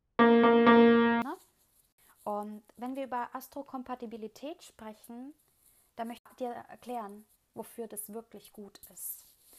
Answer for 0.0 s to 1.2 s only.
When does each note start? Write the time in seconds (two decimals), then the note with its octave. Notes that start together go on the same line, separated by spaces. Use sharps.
0.19 A#3
0.43 A#3
0.66 A#3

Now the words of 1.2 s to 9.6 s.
Ne? Und wenn wir über Astrokompatibilität sprechen, dann möchte ich dir erklären, wofür das wirklich gut ist.